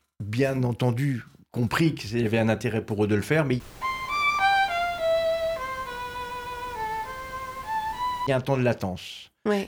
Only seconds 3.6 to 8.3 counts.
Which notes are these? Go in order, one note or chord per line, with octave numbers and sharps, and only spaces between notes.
C6
D6
G5
F5
E5
C5
B4
A4
C5
A5
B5